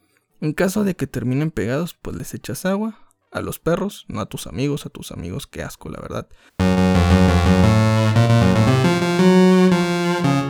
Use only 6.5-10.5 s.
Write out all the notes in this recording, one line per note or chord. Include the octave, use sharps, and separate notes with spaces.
F#2
F#2
F2
F#2
F2
F#2
A2
A#2
A#2
F#2
A2
C3
F3
F3
F#3
F3
C#3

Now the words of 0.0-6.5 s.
En caso de que terminen pegados, pues les echas agua a los perros, no a tus amigos, a tus amigos, qué asco, la verdad.